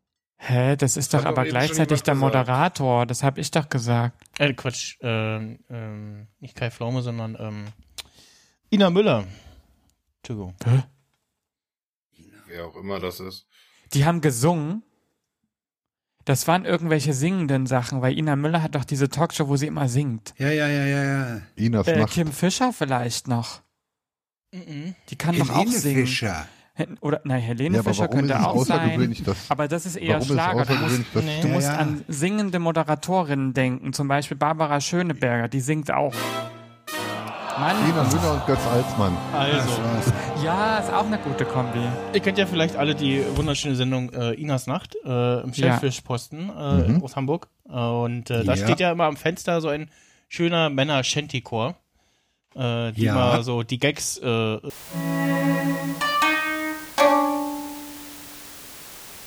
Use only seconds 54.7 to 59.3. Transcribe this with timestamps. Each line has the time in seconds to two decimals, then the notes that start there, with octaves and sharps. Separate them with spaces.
54.90 E3 C#4
56.01 D5
56.22 D#4
56.98 C#4 D4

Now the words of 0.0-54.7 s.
Hä, das ist doch aber gleichzeitig der gesagt. Moderator, das habe ich doch gesagt. Äh, Quatsch, ähm, ähm, nicht Kai Pflaume, sondern ähm, Ina Müller. Entschuldigung. Wer auch immer das ist. Die haben gesungen. Das waren irgendwelche singenden Sachen, weil Ina Müller hat doch diese Talkshow, wo sie immer singt. Ja, ja, ja, ja, ja. Inas Äh, Nacht. Kim Fischer vielleicht noch. Mhm. Die kann doch auch Helene singen. Fischer. Oder, nein, Helene Ja, Fischer könnte auch sein. außergewöhnlich, dass, Aber das ist eher warum ist Schlager. Du musst, Nee. du Ja, musst ja. an singende Moderatorinnen denken. Zum Beispiel Barbara Schöneberger, die singt auch. Mann, Ina Müller und Götz Alsmann. Also, ja, ist auch eine gute Kombi. ihr kennt ja vielleicht alle die wunderschöne Sendung äh, Inas Nacht äh, im Schellfischposten äh, Mhm. aus Hamburg. Äh, und äh, da Ja. steht ja immer am Fenster so ein schöner Männer-Shanty-Chor, äh, die Ja. mal so die Gags